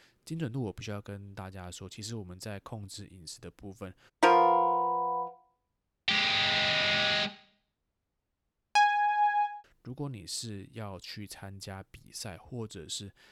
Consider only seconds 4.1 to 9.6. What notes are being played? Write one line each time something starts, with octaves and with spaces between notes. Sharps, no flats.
F3 F4 A#4 B4 F#5 B5
G#3 G4
G#5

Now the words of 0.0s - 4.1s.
精准度我必须要跟大家说，其实我们在控制饮食的部分，